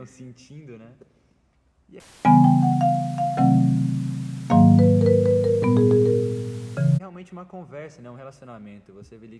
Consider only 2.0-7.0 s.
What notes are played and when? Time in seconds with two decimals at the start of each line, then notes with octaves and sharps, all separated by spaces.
2.25 C#3 E3 G3 B3 G#5
2.44 G5
2.62 F#5
2.81 F5
3.18 F5
3.37 C3 D#3 F#3 A3 C4 F#5
4.50 G#2 D#3 F#3 A#3 F5
4.79 B4
5.01 A#4
5.06 B4
5.26 B4
5.44 A#4
5.62 A#2 G3 B3 A#4
5.77 G#4
5.91 G#4
6.06 A#4
6.77 C#3 E3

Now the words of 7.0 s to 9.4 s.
realmente uma conversa, né? Um relacionamento. Você vê ali